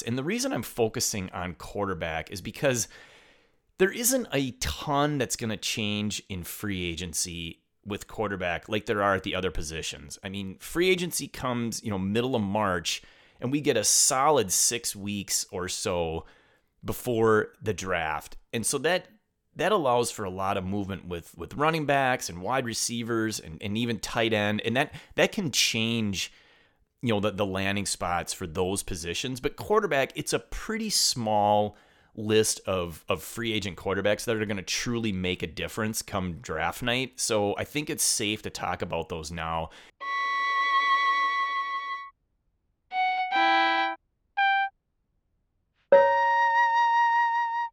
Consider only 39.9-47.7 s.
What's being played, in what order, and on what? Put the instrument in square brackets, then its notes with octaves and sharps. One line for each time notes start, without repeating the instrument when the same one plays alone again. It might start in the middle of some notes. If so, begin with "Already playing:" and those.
[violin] C#6 B6
[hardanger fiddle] F#5
E4 G5
[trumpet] G5
[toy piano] C#5 [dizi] A#5